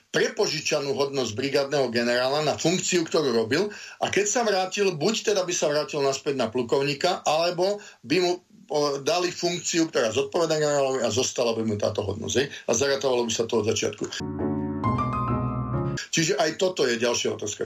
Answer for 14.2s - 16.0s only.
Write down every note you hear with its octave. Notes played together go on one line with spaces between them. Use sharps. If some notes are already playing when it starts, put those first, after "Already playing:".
Already playing: F#2 D3 F#3 A3
F#2 D3 F#3 A3
C2 B2 G#3 C6
D6
D#6
C2 B2 G#3 E6
C#3 F3 G#3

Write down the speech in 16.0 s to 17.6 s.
Čiže aj toto je ďalšia otázka.